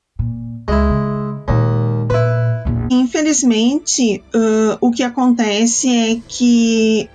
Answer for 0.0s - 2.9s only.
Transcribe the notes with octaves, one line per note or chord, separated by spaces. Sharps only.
A#2
C#2 G#3 E4
C#3
D#2 A#2 G#3
A#2 E4 B4
A#1 E2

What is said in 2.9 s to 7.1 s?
infelizmente, uh, o que acontece é que